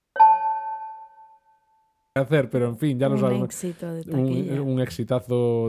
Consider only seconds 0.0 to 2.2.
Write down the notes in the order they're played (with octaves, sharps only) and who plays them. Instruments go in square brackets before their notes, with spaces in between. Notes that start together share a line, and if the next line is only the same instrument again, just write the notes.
[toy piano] C#5 A5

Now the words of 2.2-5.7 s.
a hacer, pero en fin, ya lo sabemos. Un éxito de taquilla. Un, un, exitazo